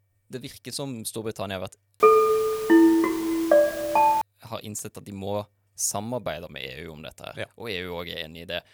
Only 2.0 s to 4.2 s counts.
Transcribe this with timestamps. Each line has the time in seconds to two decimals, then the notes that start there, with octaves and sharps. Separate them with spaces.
2.03 A4
2.70 E4
3.04 F#4
3.51 D5
3.95 A5